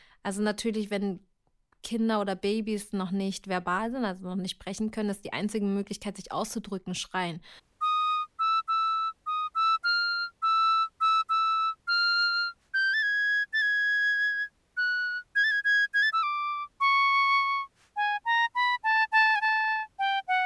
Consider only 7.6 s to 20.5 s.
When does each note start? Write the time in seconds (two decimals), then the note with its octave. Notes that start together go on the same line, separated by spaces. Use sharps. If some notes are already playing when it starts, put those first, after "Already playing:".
7.81 D#6
8.39 E6
8.68 E6
9.26 D#6
9.55 E6
9.84 F6
10.42 E6
11.01 E6
11.29 E6
11.88 F6
12.74 G6
12.94 A6
13.02 G#6
13.53 A6
13.62 G#6
14.77 F#6
15.35 G#6
15.44 A6
15.51 G#6
15.64 G#6
15.94 G#6
16.02 A6
16.13 E6
16.23 D6
16.80 C#6
17.96 G#5
18.25 A#5
18.55 B5
18.84 A5
19.12 A5
19.35 G#5
19.41 A5
19.99 G5
20.28 F#5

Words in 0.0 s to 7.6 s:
Also natürlich, wenn Kinder oder Babys noch nicht verbal sind, also noch nicht sprechen können, ist die einzige Möglichkeit, sich auszudrücken, schreien.